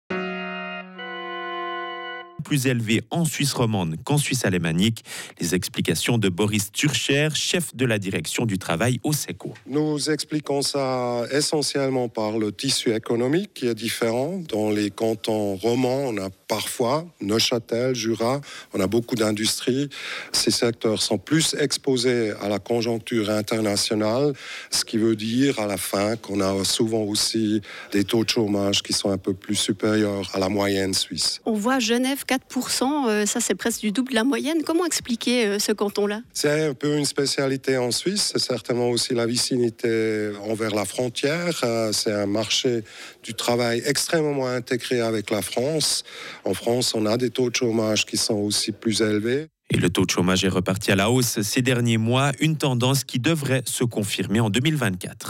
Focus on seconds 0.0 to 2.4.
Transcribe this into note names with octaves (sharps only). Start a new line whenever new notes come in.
F#3 D#5 F5
F4 B4 F#5